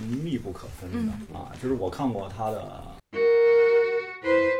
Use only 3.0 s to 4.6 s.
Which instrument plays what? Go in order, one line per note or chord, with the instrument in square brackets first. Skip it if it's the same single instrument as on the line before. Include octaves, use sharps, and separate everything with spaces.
[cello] F#4 [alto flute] A#4
[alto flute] E4 [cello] B4 C5